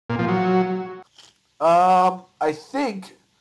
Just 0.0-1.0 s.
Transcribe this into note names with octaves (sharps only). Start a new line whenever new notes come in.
A#2
F3
F#3